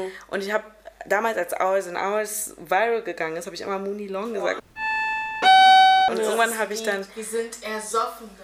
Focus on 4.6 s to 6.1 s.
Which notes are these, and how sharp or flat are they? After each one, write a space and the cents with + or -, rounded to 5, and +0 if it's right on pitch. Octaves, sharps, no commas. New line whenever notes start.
A5 -5
F#5 +45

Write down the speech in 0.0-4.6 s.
Und ich habe damals, als Hours and Hours viral gegangen ist, habe ich immer Mooney Long gesagt.